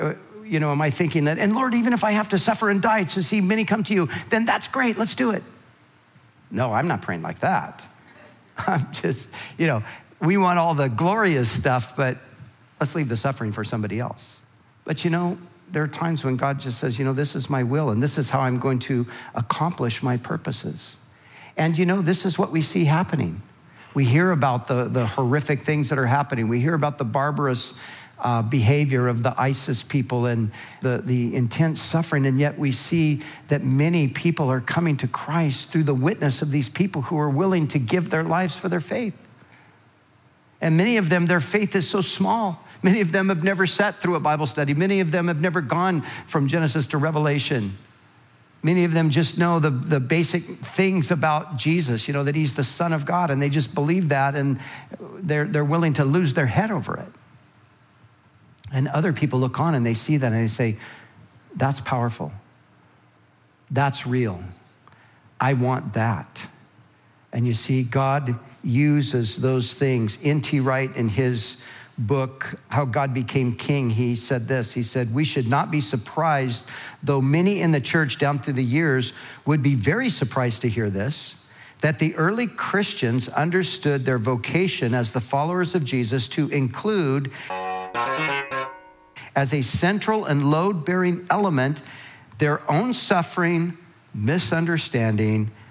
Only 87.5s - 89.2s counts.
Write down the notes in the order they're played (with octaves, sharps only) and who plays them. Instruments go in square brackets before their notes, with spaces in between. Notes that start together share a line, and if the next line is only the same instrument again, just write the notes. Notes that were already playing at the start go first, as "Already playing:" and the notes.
Already playing: [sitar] F#2
A#2
C3
D#3
C#3
C3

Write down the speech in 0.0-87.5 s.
Uh, You know, am I thinking that, and Lord, even if I have to suffer and die to see many come to you, then that's great, let's do it. No, I'm not praying like that. I'm just, you know, we want all the glorious stuff, but let's leave the suffering for somebody else. But you know, there are times when God just says, you know, this is my will and this is how I'm going to accomplish my purposes. And you know, this is what we see happening. We hear about the, the horrific things that are happening. We hear about the barbarous uh, behavior of the ISIS people and the, the intense suffering. And yet we see that many people are coming to Christ through the witness of these people who are willing to give their lives for their faith. And many of them, their faith is so small. Many of them have never sat through a Bible study. Many of them have never gone from Genesis to Revelation. Many of them just know the, the basic things about Jesus, you know, that he's the Son of God, and they just believe that, and they're, they're willing to lose their head over it. And other people look on and they see that and they say, that's powerful. That's real. I want that. And you see, God uses those things. N.T. Wright, in his book, How God Became King, he said this. He said, We should not be surprised, though many in the church down through the years would be very surprised to hear this that the early Christians understood their vocation as the followers of Jesus to include